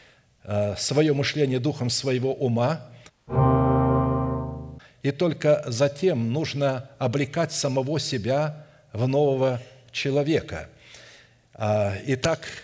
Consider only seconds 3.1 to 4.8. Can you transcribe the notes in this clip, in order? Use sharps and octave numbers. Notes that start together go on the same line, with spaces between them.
D#2 C3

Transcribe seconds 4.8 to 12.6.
и только затем нужно облекать самого себя в нового человека– а, итак,